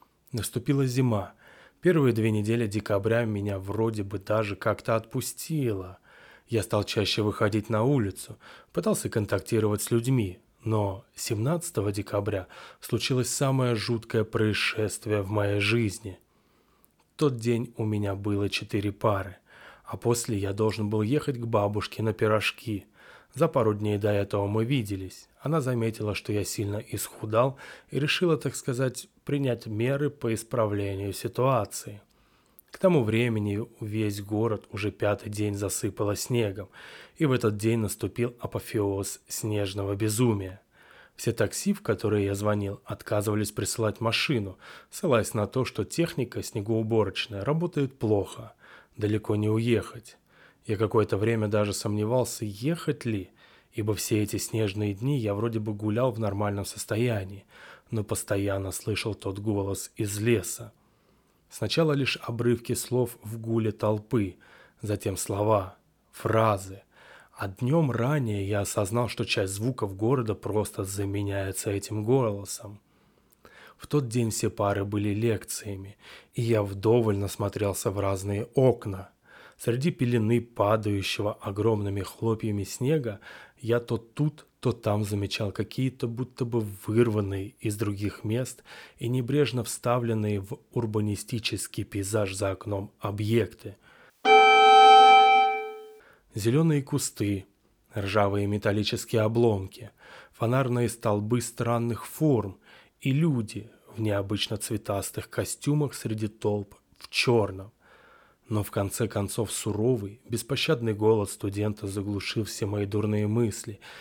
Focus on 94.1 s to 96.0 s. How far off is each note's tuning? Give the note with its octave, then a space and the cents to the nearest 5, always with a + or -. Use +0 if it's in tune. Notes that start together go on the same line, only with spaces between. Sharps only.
A4 -25 G5 -15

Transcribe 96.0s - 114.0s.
Зеленые кусты, ржавые металлические обломки, фонарные столбы странных форм и люди, в необычно цветастых костюмах среди толп в черном. Но в конце концов суровый, беспощадный голод студента заглушил все мои дурные мысли,